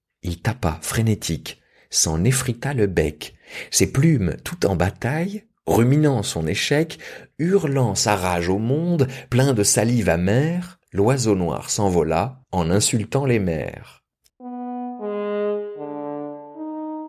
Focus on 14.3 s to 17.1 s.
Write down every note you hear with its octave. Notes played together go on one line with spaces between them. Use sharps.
B3
G#3
D3
D#4